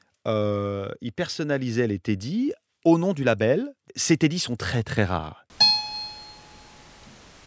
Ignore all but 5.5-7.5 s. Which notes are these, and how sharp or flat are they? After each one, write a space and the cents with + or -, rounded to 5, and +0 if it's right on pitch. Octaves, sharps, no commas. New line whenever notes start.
G#5 +35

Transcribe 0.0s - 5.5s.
euh, ils personnalisaient les teddy au nom du label. Ces teddy sont très très rares.